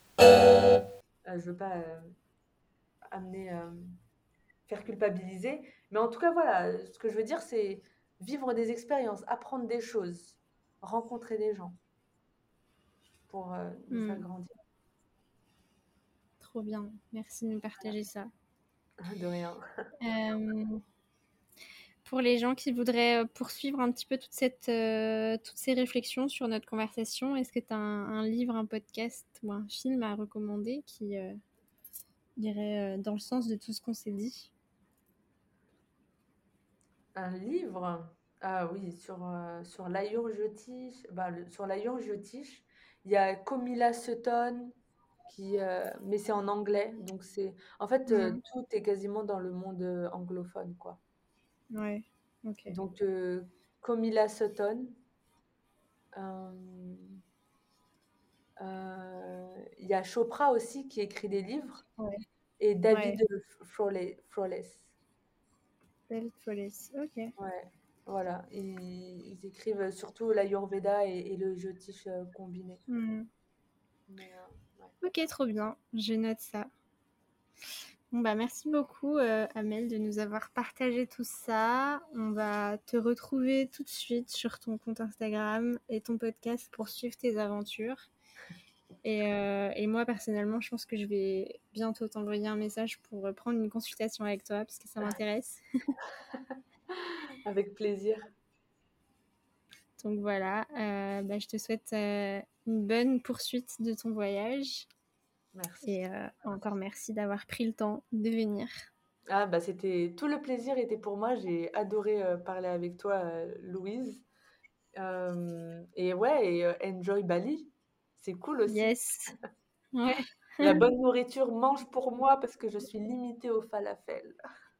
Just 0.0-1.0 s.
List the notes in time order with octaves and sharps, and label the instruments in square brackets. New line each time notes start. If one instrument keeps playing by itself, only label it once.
[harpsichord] E2 G2 A#3 D#4 F#5 A5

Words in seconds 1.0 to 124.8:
Euh, je veux pas euh, amener, euh, faire culpabiliser. Mais en tout cas, voilà, ce que je veux dire, c'est vivre des expériences, apprendre des choses, rencontrer des gens pour euh, nous faire hmm. grandir. Trop bien, merci de nous partager ça. De rien. Euh, pour les gens qui voudraient euh, poursuivre un petit peu toute cette, toutes ces réflexions sur notre conversation, est-ce que tu as un, livre, un podcast ou un film à recommander qui irait dans le sens de tout ce qu'on s'est dit un livre? Ah oui, sur, euh, sur l'Ayurjyotish, bah, sur l'Ayurjyotish, il y a Comilla Sutton qui, euh, mais c'est en anglais, donc c'est, en fait, euh, mhm. tout est quasiment dans le monde anglophone, quoi. Ouais, ok. Donc, Comilla Sutton. il y a Chopra aussi qui écrit des livres Ouais, et David ouais. Police, ok. Ouais, voilà. Ils, ils écrivent surtout l'Ayurveda et, et le Jyotish euh, combiné. Hmm. Euh, ok, trop bien. Je note ça. Bon bah merci beaucoup euh, Amel de nous avoir partagé tout ça. On va te retrouver tout de suite sur ton compte Instagram et ton podcast pour suivre tes aventures. Euh, et, moi, personnellement, je pense que je vais bientôt t'envoyer un message pour prendre une consultation avec toi, parce que ça m'intéresse. avec plaisir. Donc voilà, euh, bah, je te souhaite euh, une bonne poursuite de ton voyage. Merci. Et encore merci d'avoir pris le temps de venir. Ah bah c'était tout le plaisir était pour moi. J'ai adoré parler avec toi, Louise. et ouais, et enjoy Bali. C'est cool aussi. Yes. Ouais. La bonne nourriture mange pour moi parce que je suis limitée au falafel.